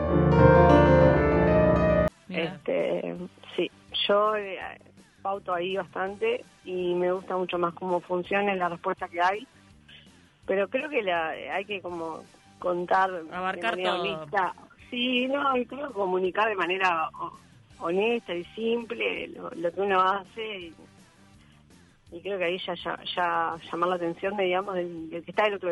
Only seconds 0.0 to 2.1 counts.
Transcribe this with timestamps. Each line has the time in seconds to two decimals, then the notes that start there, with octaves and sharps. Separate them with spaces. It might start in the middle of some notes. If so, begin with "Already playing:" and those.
Already playing: D#2 D5
0.08 D3 F3
0.32 A#4
0.38 D#2 C5
0.55 F4
0.69 D3 F3 D4
0.86 C4
1.01 C2 D4
1.16 A4
1.31 A#2 F3 D5
1.47 D#5
1.62 C2 D5
1.76 D#5
1.90 D5